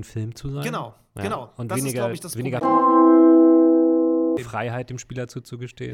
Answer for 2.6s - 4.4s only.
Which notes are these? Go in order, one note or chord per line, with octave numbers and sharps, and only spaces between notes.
E3 C4 C6